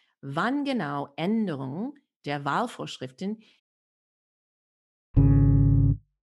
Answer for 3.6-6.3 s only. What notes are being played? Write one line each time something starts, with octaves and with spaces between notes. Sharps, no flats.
G#1 C#3